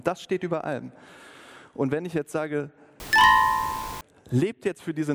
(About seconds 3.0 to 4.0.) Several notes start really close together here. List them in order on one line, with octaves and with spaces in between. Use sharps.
A6 A5 B5 C6 A#6